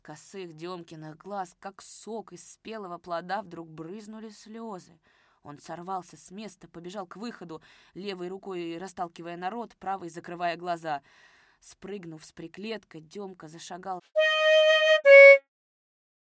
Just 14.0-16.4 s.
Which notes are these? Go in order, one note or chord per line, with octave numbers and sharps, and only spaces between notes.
D#5
C#5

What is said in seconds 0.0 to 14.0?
косых Демкиных глаз, как сок из спелого плода, вдруг брызнули слезы. Он сорвался с места, побежал к выходу, левой рукой расталкивая народ, правой закрывая глаза— Спрыгнув с приклетка, Демка зашагал